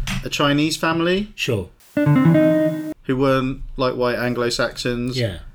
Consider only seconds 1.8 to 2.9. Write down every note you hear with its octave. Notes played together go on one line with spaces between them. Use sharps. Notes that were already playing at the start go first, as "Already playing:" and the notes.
D4
D3
C4
E3
D#4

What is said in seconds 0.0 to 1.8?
a Chinese family Sure.